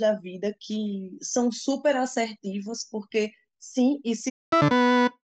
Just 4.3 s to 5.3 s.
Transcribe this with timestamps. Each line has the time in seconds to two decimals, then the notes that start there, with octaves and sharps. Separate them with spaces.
4.52 E4
4.62 D3
4.71 B3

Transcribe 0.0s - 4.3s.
da vida que são super assertivas, porque sim, isso